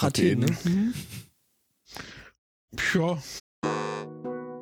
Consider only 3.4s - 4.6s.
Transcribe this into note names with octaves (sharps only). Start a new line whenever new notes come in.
G#2 D#3 A#3 D#4 F#4 B4
B3 F#4 B4